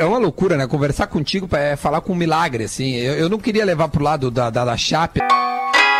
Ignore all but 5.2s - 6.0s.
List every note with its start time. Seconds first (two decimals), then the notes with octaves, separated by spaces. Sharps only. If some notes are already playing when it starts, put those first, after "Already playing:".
Already playing: B3 G4
5.30 C#6
5.74 C#4 E4 G#4 B5